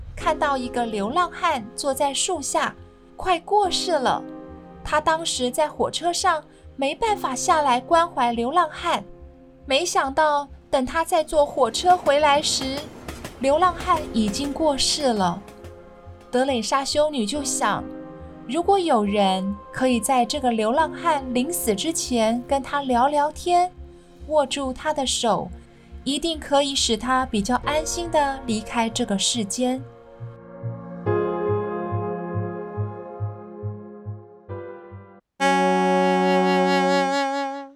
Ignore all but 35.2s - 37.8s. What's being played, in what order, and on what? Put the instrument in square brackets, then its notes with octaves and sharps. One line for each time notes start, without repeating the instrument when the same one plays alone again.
[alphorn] F#3 [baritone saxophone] C#4